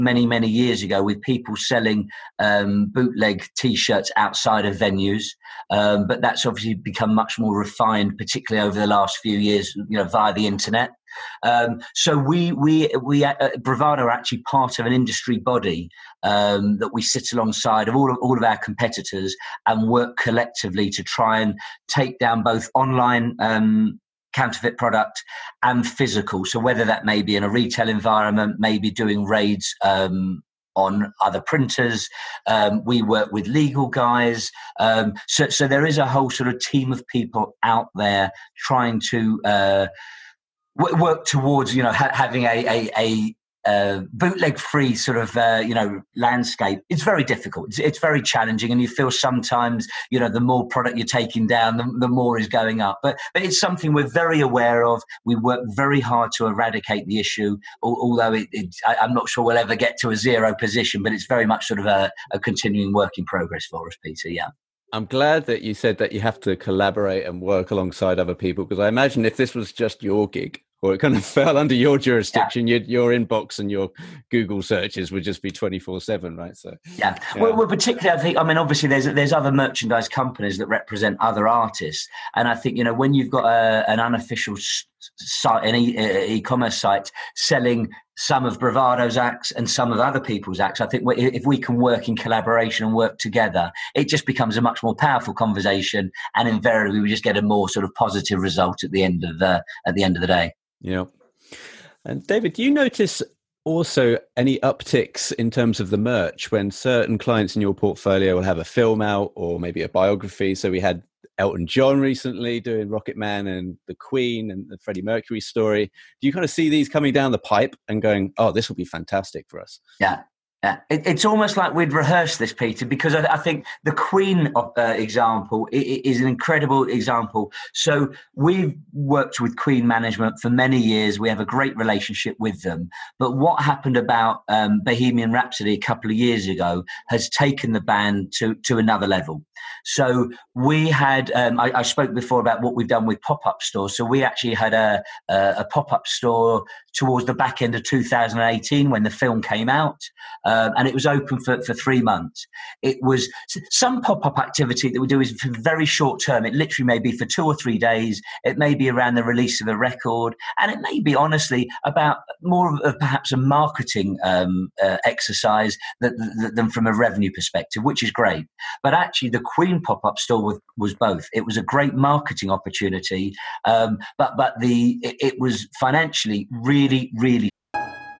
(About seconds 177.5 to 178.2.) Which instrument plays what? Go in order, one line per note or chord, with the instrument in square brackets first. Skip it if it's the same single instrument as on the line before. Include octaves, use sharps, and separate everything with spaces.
[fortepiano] G#5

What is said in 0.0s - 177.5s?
many many years ago with people selling um, bootleg t-shirts outside of venues. Um, but that's obviously become much more refined particularly over the last few years you know via the internet um, so we we we uh, Bravado are actually part of an industry body um, that we sit alongside of all of all of our competitors and work collectively to try and take down both online. Um, counterfeit product and physical so whether that may be in a retail environment maybe doing raids um, on other printers. Um, we work with legal guys. Um, so, so there is a whole sort of team of people out there trying to uh, work towards you know ha- having a a, a uh, bootleg free sort of uh, you know landscape it's very difficult. It's, it's, very challenging and you feel sometimes you know the more product you're taking down the, the more is going up. But but it's something we're very aware of. We work very hard to eradicate the issue although it, it, I, am not sure we'll ever get to a zero position but it's very much sort of a, a continuing work in progress for us peter yeah. I'm glad that you said that you have to collaborate and work alongside other people because I imagine if this was just your gig, or it kind of fell under your jurisdiction, yeah. your, your inbox and your Google searches would just be twenty four seven, right? So yeah, yeah. Well, well, particularly I think I mean obviously there's there's other merchandise companies that represent other artists, and I think you know when you've got a, an unofficial site, an e- commerce site selling some of Bravado's acts and some of other people's acts, I think if we can work in collaboration and work together, it just becomes a much more powerful conversation, and invariably we just get a more sort of positive result at the end of the at the end of the day. Yeah. And David, do you notice also any upticks in terms of the merch when certain clients in your portfolio will have a film out or maybe a biography? So we had Elton John recently doing Rocket Man and the Queen and the Freddie Mercury story. Do you kind of see these coming down the pipe and going, oh, this will be fantastic for us? Yeah, yeah, it, it's almost like we'd rehearsed this, Peter, because I, I think the Queen uh, example is an incredible example. So we've worked with Queen management for many years. We have a great relationship with them. But what happened about um, Bohemian Rhapsody a couple of years ago has taken the band to, to another level. So we had, um, I, I, spoke before about what we've done with pop up stores. So we actually had a, a, a pop up store towards the back end of 2018 when the film came out, um, and it was open for, for three months. It was some pop up activity that we do is for very short term. It literally may be for two or three days. It may be around the release of a record, and it may be honestly about more of, perhaps a marketing um, uh, exercise than, than from a revenue perspective, which is great. But actually, the Queen pop up store was, was both. It was a great marketing opportunity, um, but but the it, it was financially really, really